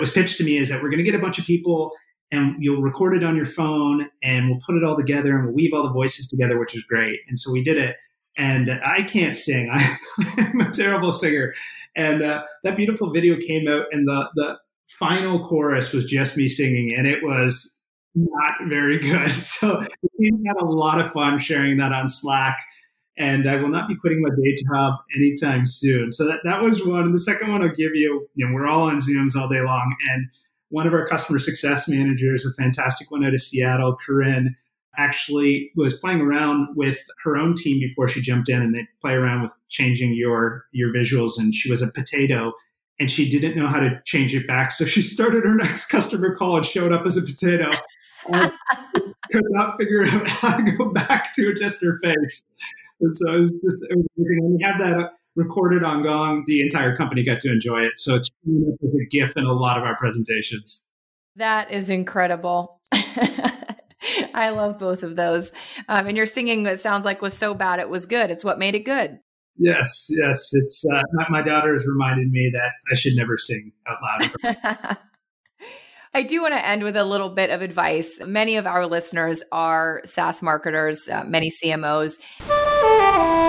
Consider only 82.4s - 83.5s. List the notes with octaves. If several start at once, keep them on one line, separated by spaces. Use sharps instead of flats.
D5
D5
A4
G4
G4
E4